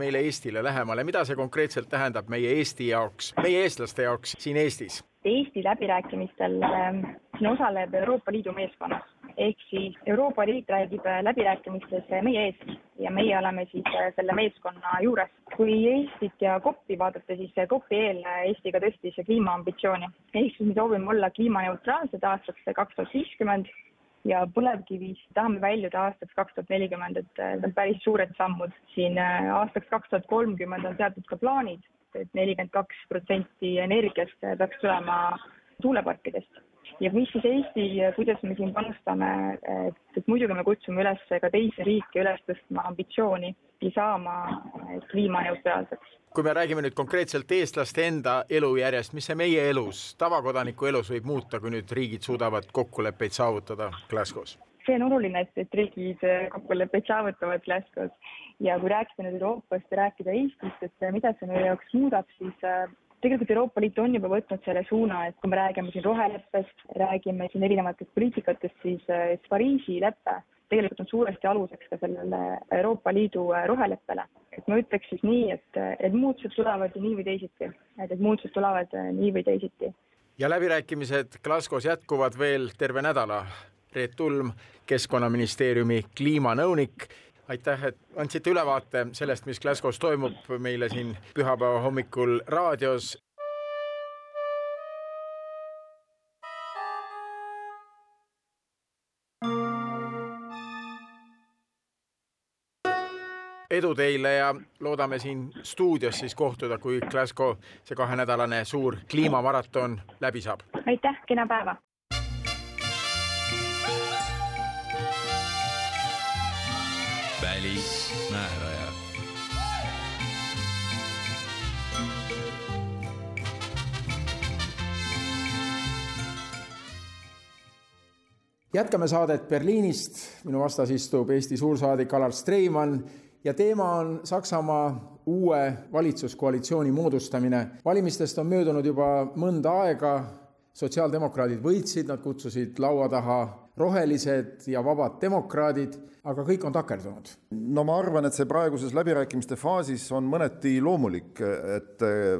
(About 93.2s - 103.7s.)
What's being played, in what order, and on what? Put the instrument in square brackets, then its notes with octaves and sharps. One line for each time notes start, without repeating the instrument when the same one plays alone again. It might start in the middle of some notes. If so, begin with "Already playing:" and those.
[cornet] D5
D5
D#5
[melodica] D#5 E5 B5
G4 G#4 A5
G#4
[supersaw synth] C3 A#4 F5 [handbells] A#3 D6
[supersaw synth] A5 D#6 A6
[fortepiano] F#4